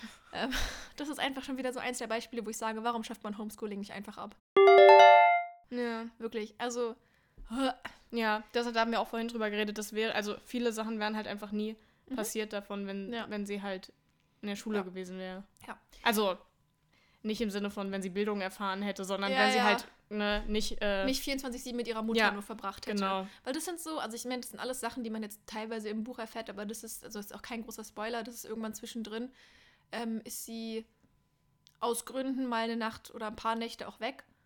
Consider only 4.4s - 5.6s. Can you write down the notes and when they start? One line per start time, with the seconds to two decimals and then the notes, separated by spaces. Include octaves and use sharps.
4.57 G4
4.67 F5
4.78 D5
4.89 A5
4.99 F5